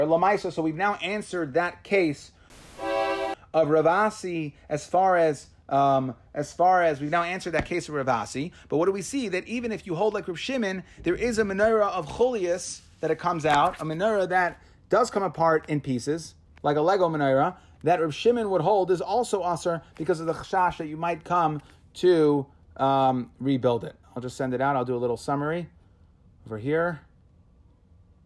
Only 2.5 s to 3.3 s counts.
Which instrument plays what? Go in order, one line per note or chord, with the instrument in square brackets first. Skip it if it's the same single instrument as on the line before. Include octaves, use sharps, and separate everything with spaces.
[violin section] E4 G4 C#5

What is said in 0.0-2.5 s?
Lamaisa. So we've now answered that case